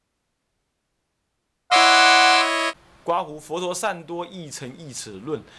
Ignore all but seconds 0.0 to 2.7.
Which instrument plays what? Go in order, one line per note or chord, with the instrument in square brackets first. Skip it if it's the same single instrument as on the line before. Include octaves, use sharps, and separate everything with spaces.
[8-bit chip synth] E4 C#5 D#5 [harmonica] F#5 [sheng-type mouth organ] C6 D6 E6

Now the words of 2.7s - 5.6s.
刮胡佛陀善多译成译此论，